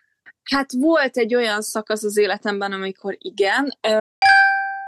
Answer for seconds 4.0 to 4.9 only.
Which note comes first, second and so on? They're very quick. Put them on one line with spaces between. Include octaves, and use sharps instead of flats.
G5 G#6 G6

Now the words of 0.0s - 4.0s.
Hát volt egy olyan szakasz az életemben, amikor igen.